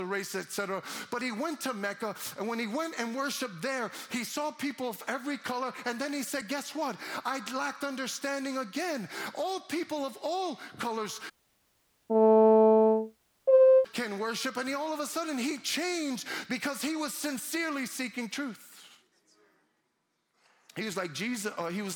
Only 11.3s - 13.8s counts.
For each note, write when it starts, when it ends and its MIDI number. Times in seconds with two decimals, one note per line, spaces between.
12.11 13.02 57
13.48 13.80 72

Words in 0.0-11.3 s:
races, etc. But he went to Mecca, and when he went and worshiped there, he saw people of every color, and then he said, Guess what? I lacked understanding again. All people of all colors